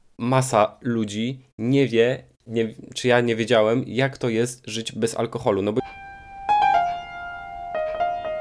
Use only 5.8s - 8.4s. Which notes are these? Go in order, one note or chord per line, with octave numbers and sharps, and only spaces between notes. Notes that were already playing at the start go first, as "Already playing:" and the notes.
Already playing: G5
G#5
G5
F5
D#5
D#5
F5
D#5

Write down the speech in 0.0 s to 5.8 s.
masa ludzi nie wie, nie, czy ja nie wiedziałem, jak to jest żyć bez alkoholu. No bo